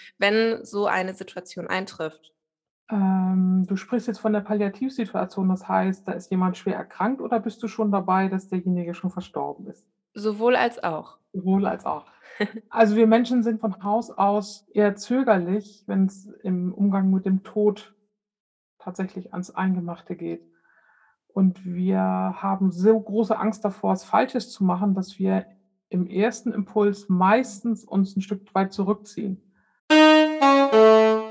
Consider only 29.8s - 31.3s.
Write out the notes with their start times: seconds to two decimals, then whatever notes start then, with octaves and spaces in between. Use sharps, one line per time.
29.91 D#4
30.41 C#4
30.73 A3